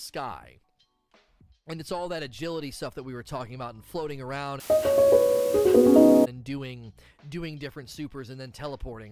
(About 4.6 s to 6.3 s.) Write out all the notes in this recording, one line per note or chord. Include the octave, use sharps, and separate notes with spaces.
D#5
C#5
C#5
B4
G#4
F#4
B3
C#4
D#4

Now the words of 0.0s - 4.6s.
sky and it's all that agility stuff that we were talking about and floating around